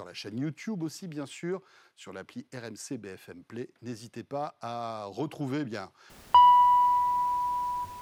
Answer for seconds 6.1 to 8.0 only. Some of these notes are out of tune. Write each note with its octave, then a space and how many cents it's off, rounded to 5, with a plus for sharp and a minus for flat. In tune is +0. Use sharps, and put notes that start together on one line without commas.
B5 -10